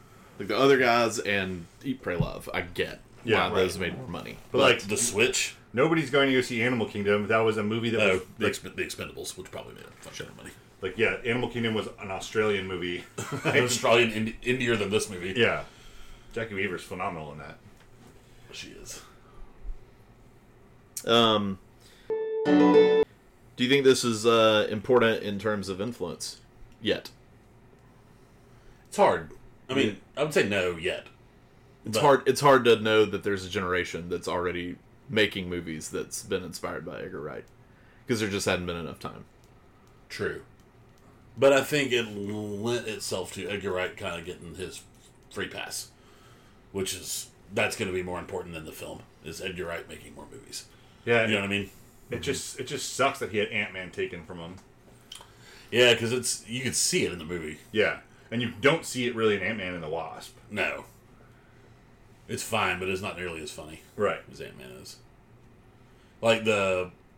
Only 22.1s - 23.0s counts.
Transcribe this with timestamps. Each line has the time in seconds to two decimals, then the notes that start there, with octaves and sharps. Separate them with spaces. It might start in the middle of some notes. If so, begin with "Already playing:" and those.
Already playing: A4
22.45 F#2 F#3 D4 A4
22.60 B4
22.74 A4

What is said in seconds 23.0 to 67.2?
do you think this is uh, important in terms of influence yet? It's hard. I mean, I would say no yet. It's But- hard. It's hard to know that there's a generation that's already making movies that's been inspired by Edgar Wright because there just hadn't been enough time. True. But I think it lent itself to Edgar Wright kind of getting his free pass, which is that's going to be more important than the film. Is Edgar Wright making more movies? Yeah, You know what I mean? it just it just sucks that he had Ant Man taken from him. Yeah, because it's you can see it in the movie. Yeah, and you don't see it really in Ant Man and the Wasp. No, it's fine, but it's not nearly as funny Right. as Ant Man is. Like the